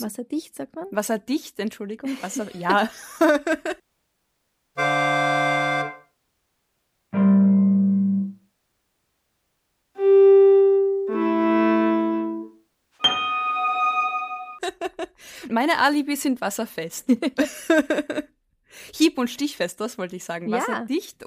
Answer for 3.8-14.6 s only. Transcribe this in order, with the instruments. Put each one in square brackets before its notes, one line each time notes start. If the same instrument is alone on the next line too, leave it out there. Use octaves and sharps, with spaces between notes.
[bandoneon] D3 C5 F5 D6
[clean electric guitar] A2 G3 A#4 C5 C6
[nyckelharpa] G4
A3 E4
[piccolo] F#5 [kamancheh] D#6 [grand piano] G7